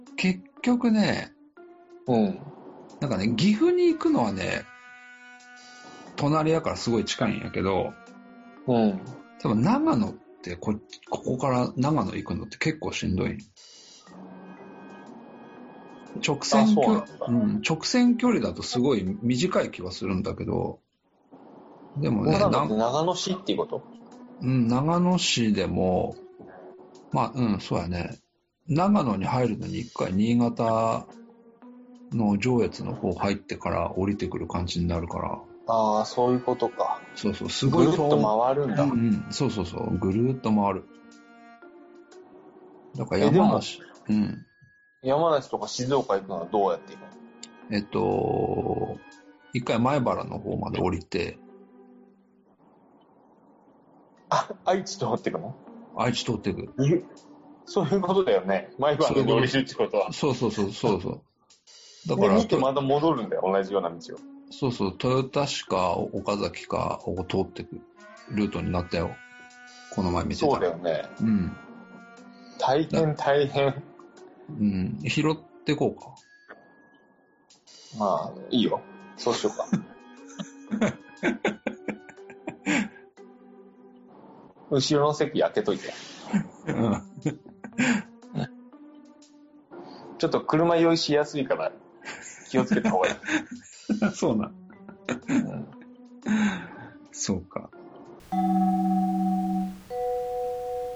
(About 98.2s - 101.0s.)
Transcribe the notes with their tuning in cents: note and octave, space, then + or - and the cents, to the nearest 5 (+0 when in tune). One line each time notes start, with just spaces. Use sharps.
F#3 +40 E4 -35 F#5 +0
B4 +0 F#5 -10